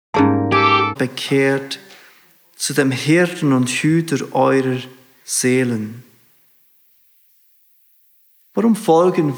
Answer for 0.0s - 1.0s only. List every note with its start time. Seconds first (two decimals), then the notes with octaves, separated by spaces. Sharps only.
0.14 G#2 G3 A#3 C#4 G#4 A5
0.52 G4 A4 G#5 D6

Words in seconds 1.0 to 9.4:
bekehrt zu dem Hirten und Hüter eurer Seelen. Warum folgen